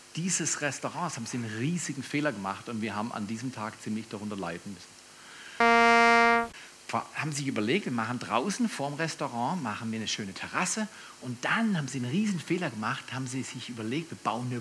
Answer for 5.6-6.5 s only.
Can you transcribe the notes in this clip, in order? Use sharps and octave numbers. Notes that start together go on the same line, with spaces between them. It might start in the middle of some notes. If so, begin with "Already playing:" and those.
Already playing: A#3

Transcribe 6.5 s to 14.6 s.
Haben sich überlegt, wir machen draußen vorm Restaurant, machen wir eine schöne Terrasse und dann haben sie einen riesen Fehler gemacht, haben sie sich überlegt, wir bauen eine